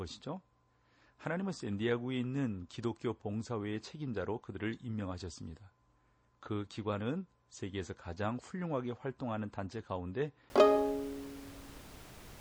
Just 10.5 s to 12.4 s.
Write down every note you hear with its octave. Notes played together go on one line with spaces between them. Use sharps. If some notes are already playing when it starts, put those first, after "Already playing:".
C#4 G#4 D#5